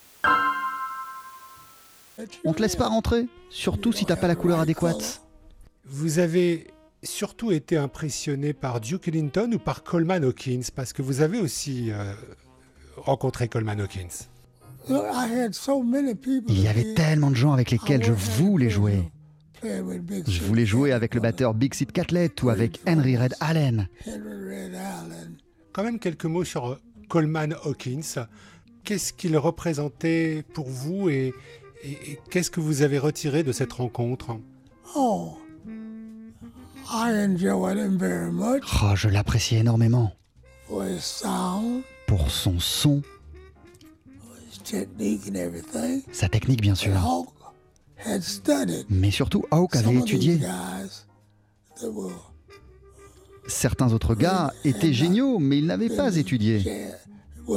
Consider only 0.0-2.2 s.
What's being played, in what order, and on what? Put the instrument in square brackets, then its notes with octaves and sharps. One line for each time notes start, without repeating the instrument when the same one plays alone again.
[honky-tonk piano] C6 E6 F6 G6